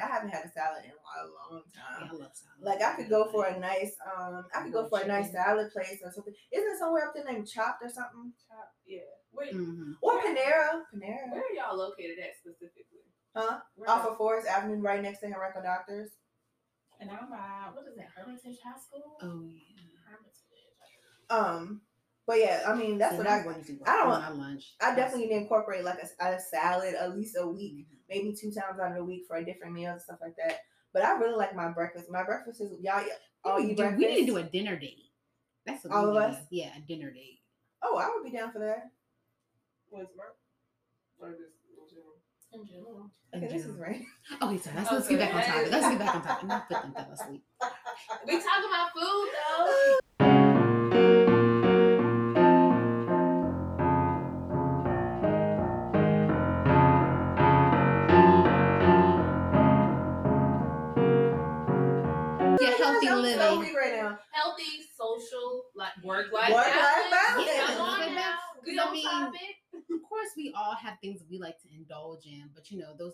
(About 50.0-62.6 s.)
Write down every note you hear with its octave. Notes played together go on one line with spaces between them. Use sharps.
C#3 G#3 C#4 F#4
A#2
F#3 A#3
A#2
F#3 A#3
A#2
F3 C4 D#4
A#2
F3 C4 D#4
F1
F2 C#3
F1
F2 C#3
A#1
G#2 D#3 G#3 D#4
A#1
G#2 D#3 G#3 D#4
F1
F2 C#3
F1
F2 C#3
F#1
F#2 F3
F#1
F#2 F3
F1
F2 C#3 G#3 D#4
F1
F2 C#3 G#3 D#4
D#2
C#3 F#3 A#3
D#2
C#3 F#3 A#3
D#2
F#3 C#4 F#4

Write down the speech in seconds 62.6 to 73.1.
Yeah, healthy I'm living. So weak right now. Healthy, social, like work life Work-life balance. Yeah, Come on but now. that's- Good I mean, topic. Of course, we all have things we like to indulge in, but you know those